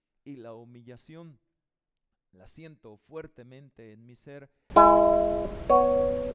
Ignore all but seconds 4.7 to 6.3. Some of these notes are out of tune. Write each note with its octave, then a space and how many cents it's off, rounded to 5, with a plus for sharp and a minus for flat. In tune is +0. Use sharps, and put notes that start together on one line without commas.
G#3 +0 E4 +35
B3 +5 C#5 +5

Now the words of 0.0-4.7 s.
y la humillación la siento fuertemente en mi ser,